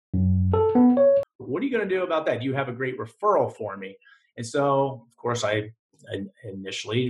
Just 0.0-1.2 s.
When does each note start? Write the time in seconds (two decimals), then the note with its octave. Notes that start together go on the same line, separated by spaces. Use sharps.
0.14 F#2
0.53 A4
0.75 B3
0.97 C#5